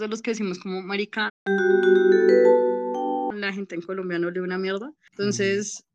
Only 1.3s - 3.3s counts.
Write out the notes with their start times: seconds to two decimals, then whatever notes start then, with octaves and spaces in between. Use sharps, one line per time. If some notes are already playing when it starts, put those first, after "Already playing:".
1.46 G3 G4
1.58 F#4
1.71 B3 G4
1.83 F#4
1.95 E4 G4
2.12 A4
2.20 B3
2.29 B4
2.44 F#4 A5
2.69 F#4
2.94 D4 G5